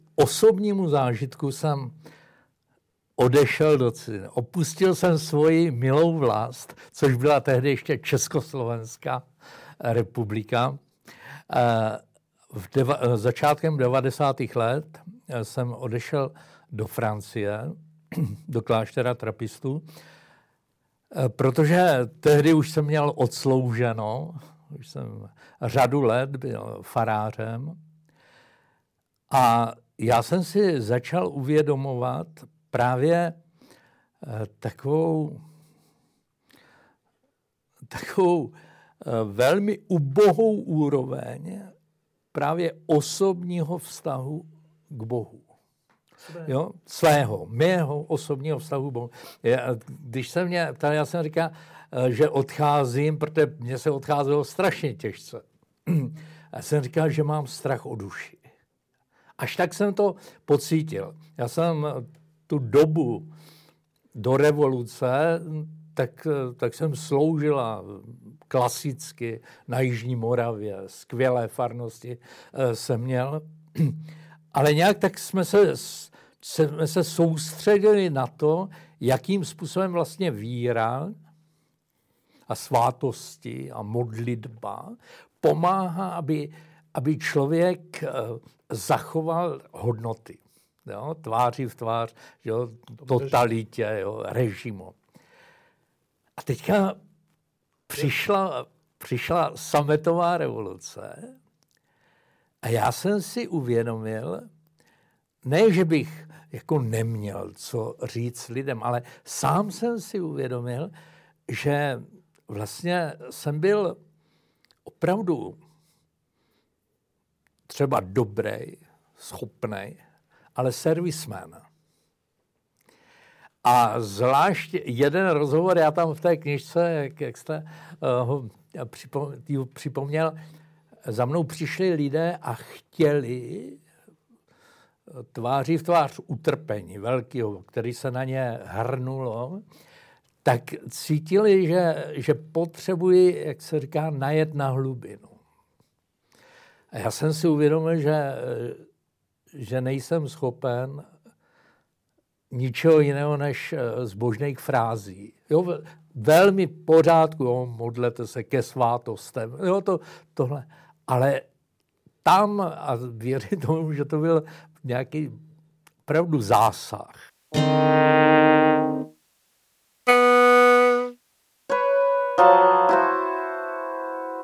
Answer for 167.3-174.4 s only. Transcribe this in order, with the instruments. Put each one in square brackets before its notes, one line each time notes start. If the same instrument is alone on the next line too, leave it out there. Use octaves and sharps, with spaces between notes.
[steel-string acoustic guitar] D3 C4 D#4 [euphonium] D#3
[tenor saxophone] B3
[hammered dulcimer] B4 C#5
F3 F#3 A5
E4 F#4 C5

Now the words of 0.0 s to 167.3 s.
osobnímu zážitku jsem odešel do ciziny. Opustil jsem svoji milou vlast, což byla tehdy ještě Československá republika v deva, eh, začátkem 90. let eh, jsem odešel do Francie, do kláštera trapistů, eh, protože tehdy už jsem měl odslouženo, už jsem řadu let byl farářem a já jsem si začal uvědomovat právě takovou, takovou velmi ubohou úroveň právě osobního vztahu k Bohu. Jo? Svého, mého osobního vztahu k Bohu. Já, když se mě ptal, já jsem říkal, eh, že odcházím, protože mně se odcházelo strašně těžce. Já jsem říkal, že mám strach o duši. Až tak jsem to pocítil. Já jsem tu dobu do revoluce, tak, tak jsem sloužila klasicky na Jižní Moravě, skvělé farnosti eh, jsem měl. Ale nějak tak jsme se, jsme se soustředili na to, jakým způsobem vlastně víra a svátosti a modlitba pomáhá, aby, aby člověk eh, zachoval hodnoty. jo, tváří v tvář jo, totalitě, jo, režimu. A teďka přišla, přišla sametová revoluce a já jsem si uvědomil, ne, že bych jako neměl co říct lidem, ale sám jsem si uvědomil, že vlastně jsem byl opravdu třeba dobrý, schopný, ale servisman. A zvlášť jeden rozhovor, já tam v té knižce, jak, jak jste uh, ho připomněl, za mnou přišli lidé a chtěli tváří v tvář utrpení velkého, který se na ně hrnulo, tak cítili, že, že potřebují, jak se říká, najet na hlubinu. A já jsem si uvědomil, že, že nejsem schopen ničeho jiného než eh, zbožných frází. Jo, velmi pořádku, jo, modlete se ke svátostem, jo, to, tohle. Ale tam, a věřím tomu, že to byl nějaký opravdu zásah,